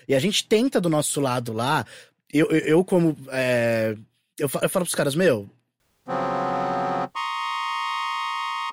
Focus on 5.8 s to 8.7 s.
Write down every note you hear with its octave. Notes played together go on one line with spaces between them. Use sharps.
C#3 F3 F#3 B3 C4
A#5 C6 C#6 D#6